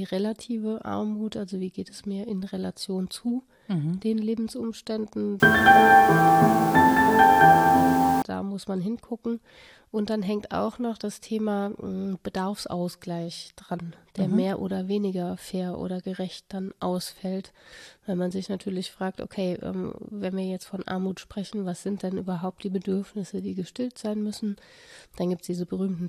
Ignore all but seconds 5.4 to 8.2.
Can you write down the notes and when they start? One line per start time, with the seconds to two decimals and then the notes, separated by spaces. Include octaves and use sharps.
5.42 A2 G6
5.54 A6
5.66 G5 G6
5.76 A3
6.09 E3
6.41 A2
6.75 F2 A5 A6
6.96 A5 A6
7.08 A3
7.19 G5 G6
7.41 E3 G5 G6
7.74 F2